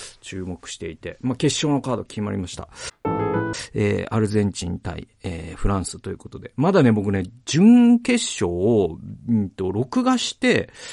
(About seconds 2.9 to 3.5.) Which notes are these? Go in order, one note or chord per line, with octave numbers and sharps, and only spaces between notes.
A1 G#2 E3 A4
G#4
A2 E3 B4